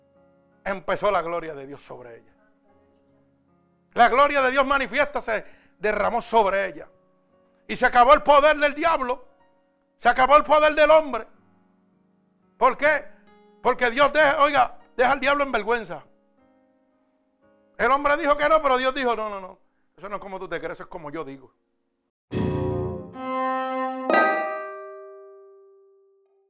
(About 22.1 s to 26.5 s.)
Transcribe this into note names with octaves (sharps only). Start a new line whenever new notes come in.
A#1 F2 G#2 D3 F#4
C4
G4 D#5